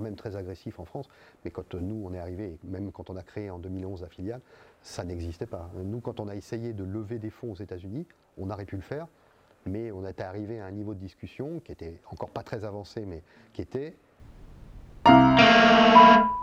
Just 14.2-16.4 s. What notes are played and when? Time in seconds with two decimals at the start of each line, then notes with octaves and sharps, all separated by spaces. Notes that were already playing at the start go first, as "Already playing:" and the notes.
15.06 C2 F5 A#5 D6
15.39 A3 A#3 D7
15.95 B5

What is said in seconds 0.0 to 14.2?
même très agressifs en France. Mais quand nous on est arrivé, même quand on a créé en 2011 la filiale, ça n'existait pas. Nous, quand on a essayé de lever des fonds aux États-Unis, on aurait pu le faire, mais on était arrivé à un niveau de discussion qui était encore pas très avancé, mais qui était